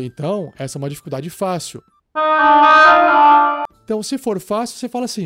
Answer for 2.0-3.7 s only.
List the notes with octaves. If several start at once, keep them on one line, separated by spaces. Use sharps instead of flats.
D#4
D4
D#4
F4
D4